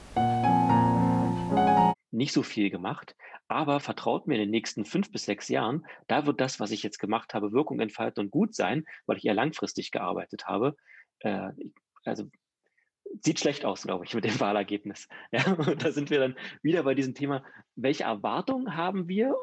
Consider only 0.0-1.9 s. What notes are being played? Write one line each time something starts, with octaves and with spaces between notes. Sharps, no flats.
A#2 F#5
F3 C4 G#5
A#2 A#5
F3 C4
F3
G#3 C#4
F#5
G#5
F3 A#5